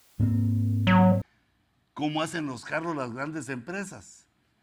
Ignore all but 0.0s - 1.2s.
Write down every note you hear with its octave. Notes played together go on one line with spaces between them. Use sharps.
G#2 A#3 C4
F#3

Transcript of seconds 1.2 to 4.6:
cómo hacen los carros las grandes empresas,